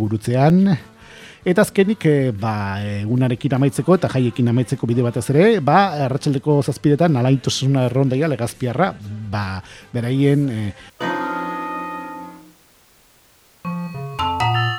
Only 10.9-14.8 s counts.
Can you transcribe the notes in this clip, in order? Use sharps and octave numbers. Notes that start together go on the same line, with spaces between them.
F2 F3 D4 D#4 B4 C5 D#5 A5
F3 C#6
C#3
F2 A5 C6 E6
A#2 F#5 A#5 D#6 B6
E6 A6 F7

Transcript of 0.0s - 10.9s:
gurutzean, Eta azkenik, e, ba, egunarekin amaitzeko eta jaiekin amaitzeko bide batez ere, ba, erratxaldeko zazpidetan, alaitosuna errondaia legazpiarra, ba, beraien, e,